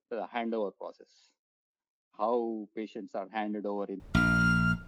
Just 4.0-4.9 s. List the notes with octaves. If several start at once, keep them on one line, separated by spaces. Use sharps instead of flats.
A#1 F6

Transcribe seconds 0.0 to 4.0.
the handover process how patients are handed over in